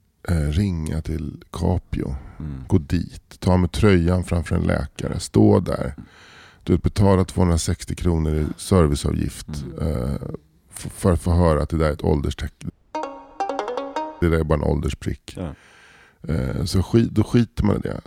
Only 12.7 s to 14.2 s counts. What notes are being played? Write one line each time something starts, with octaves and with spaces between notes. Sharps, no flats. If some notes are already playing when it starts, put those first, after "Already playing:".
D#4
C#4
G4
C#4
G#3
B3
C#4
D#4